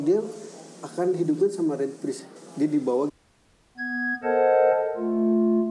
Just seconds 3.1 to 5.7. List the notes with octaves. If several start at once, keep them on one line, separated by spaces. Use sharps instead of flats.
B3 G#6
A4 A#4 C5 D#5 F#5 A5
A3 F4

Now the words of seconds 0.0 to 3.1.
dia akan hidupin sama Red Priest. Dia dibawa